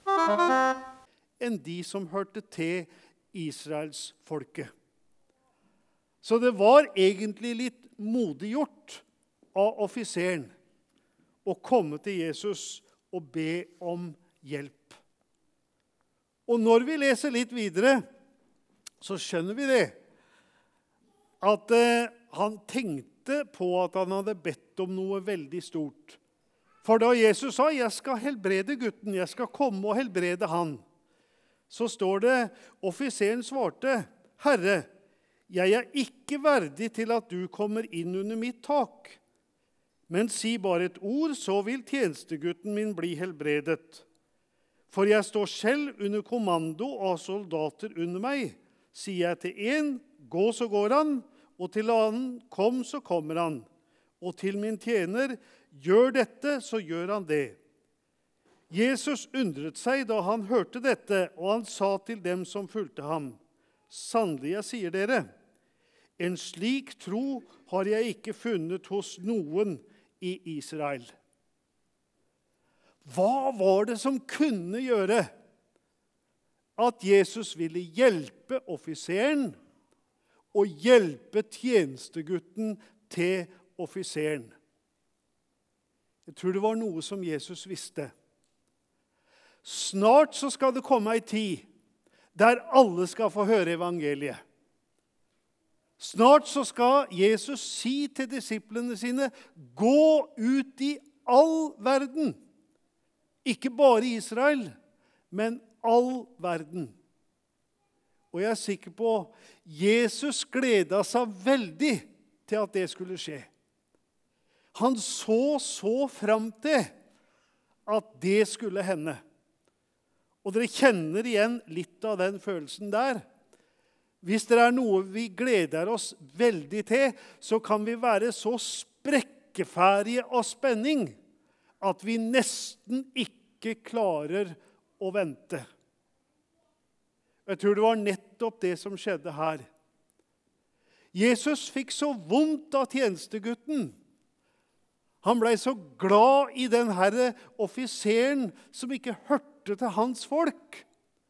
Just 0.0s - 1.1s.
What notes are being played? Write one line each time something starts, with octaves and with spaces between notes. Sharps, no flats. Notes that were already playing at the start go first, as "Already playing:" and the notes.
G4
E4
G#3
F4
C4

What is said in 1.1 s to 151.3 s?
enn de som hørte til israelsfolket. Så det var egentlig litt modig gjort av offiseren å komme til Jesus og be om hjelp. Og når vi leser litt videre, så skjønner vi det. At eh, han tenkte på at han hadde bedt om noe veldig stort. For da Jesus sa 'Jeg skal helbrede gutten, jeg skal komme og helbrede han', så står det offiseren svarte, 'Herre, jeg er ikke verdig til at du kommer inn under mitt tak.' 'Men si bare et ord, så vil tjenestegutten min bli helbredet.' 'For jeg står selv under kommando av soldater under meg.' 'Sier jeg til én, gå, så går han,' 'og til annen, kom, så kommer han.' 'Og til min tjener, gjør dette, så gjør han det.' Jesus undret seg da han hørte dette, og han sa til dem som fulgte ham, Sannelig, jeg sier dere, en slik tro har jeg ikke funnet hos noen i Israel. Hva var det som kunne gjøre at Jesus ville hjelpe offiseren og hjelpe tjenestegutten til offiseren? Jeg tror det var noe som Jesus visste. Snart så skal det komme ei tid der alle skal få høre evangeliet. Snart så skal Jesus si til disiplene sine, 'Gå ut i all verden.' Ikke bare Israel, men all verden. Og jeg er sikker på Jesus gleda seg veldig til at det skulle skje. Han så så fram til at det skulle hende. Og dere kjenner igjen litt av den følelsen der. Hvis det er noe vi gleder oss veldig til, så kan vi være så sprekkeferdige av spenning at vi nesten ikke klarer å vente. Jeg tror det var nettopp det som skjedde her. Jesus fikk så vondt av tjenestegutten. Han blei så glad i den herre offiseren som ikke hørte hørte til hans folk,